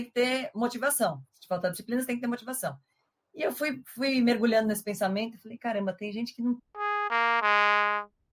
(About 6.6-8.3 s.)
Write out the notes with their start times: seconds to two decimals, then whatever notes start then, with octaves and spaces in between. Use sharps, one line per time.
6.77 G#4
7.10 A#3
7.42 G#3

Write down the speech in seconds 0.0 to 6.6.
que ter motivação. Se te faltar disciplina, você tem que ter motivação. E eu fui, fui mergulhando nesse pensamento e falei, caramba, tem gente que não